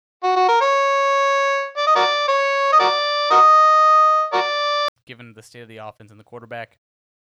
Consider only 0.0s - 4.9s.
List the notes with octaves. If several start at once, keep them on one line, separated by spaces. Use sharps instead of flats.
F#4
F#4
A#4
C#5
D5
D#5
F#4 A#4 D5
C#5
D#5
F#4 A#4 D5
F#4 A#4 D#5
F#4 A#4 D5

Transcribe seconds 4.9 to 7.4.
given the state of the offense and the quarterback,